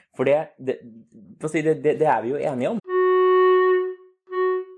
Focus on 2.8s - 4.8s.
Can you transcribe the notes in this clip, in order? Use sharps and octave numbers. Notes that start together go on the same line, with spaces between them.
F#4
F#4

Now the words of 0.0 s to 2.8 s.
For det, det, det, det, er vi jo enige om.